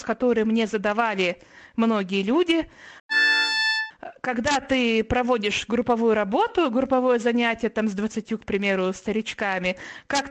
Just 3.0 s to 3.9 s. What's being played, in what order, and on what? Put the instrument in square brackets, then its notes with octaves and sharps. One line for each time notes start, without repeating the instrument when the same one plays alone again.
[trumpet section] A#3 D4 F4 A5